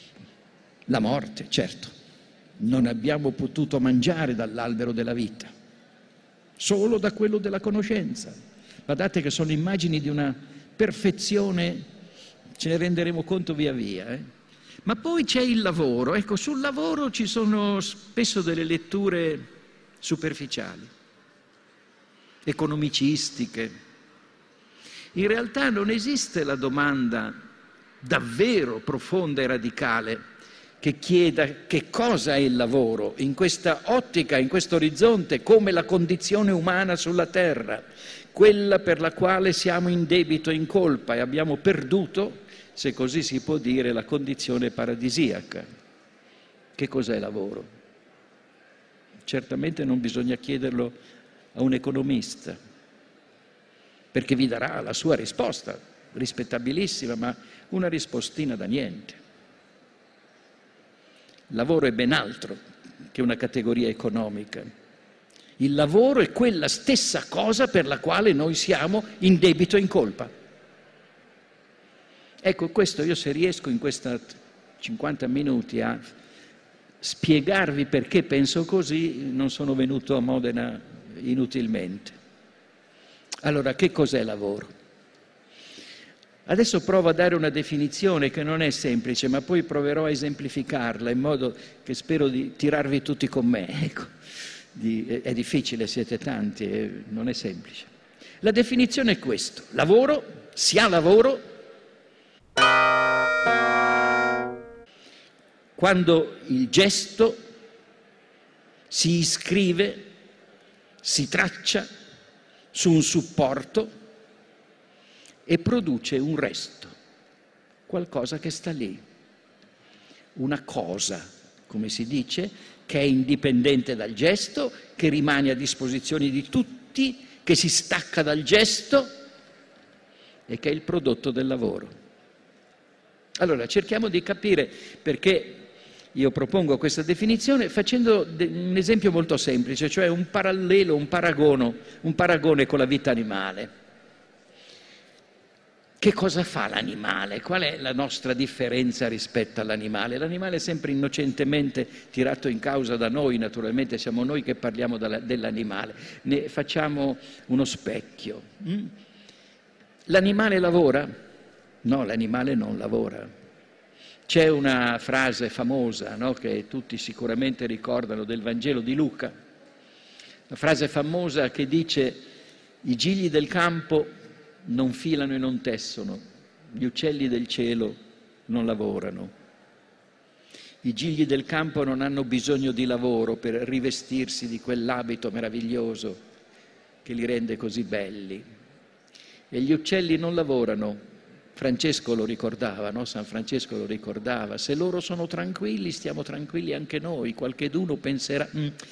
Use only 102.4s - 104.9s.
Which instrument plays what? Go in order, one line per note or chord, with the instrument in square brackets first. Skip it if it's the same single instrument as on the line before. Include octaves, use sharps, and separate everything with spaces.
[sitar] C3 [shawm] A#4 [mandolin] B4 D#5
[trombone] B2 [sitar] A#3